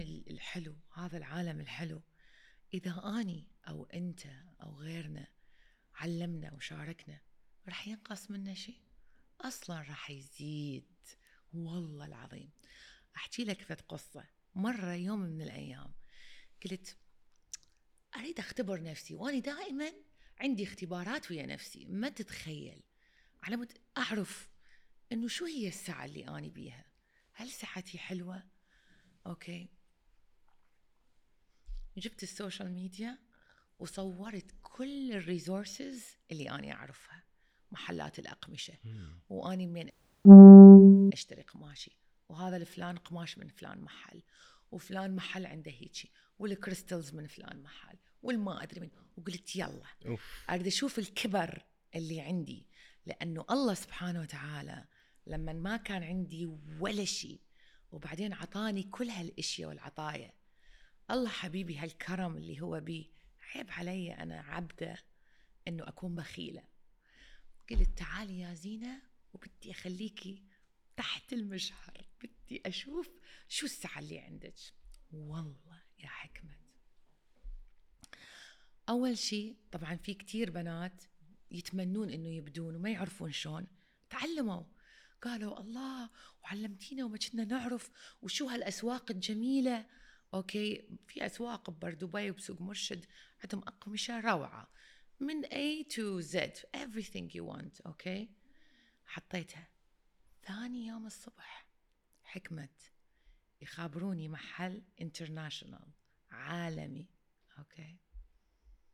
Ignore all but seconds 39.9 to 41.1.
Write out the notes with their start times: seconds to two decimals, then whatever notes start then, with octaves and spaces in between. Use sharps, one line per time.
40.27 G3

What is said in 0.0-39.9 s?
الحلو هذا العالم الحلو. إذا أني أو أنت أو غيرنا علمنا وشاركنا رح ينقص منا شيء؟ أصلا رح يزيد. والله العظيم. أحكي لك فت قصة. مرة يوم من الأيام قلت أريد أختبر نفسي وأنا دائما عندي اختبارات ويا نفسي. ما تتخيل. على مود أعرف إنه شو هي الساعة اللي آني بيها؟ هل ساعتي حلوة؟ okay جبت ال social media وصورت كل ال resources اللي أنا أعرفها محلات الأقمشة. وأني منين